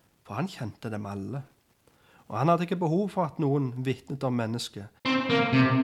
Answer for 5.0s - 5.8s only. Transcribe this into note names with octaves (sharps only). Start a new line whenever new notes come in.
C4
A#3
C3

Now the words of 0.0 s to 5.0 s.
for han kjente dem alle. Og han hadde ikke behov for at noen vitnet om mennesket.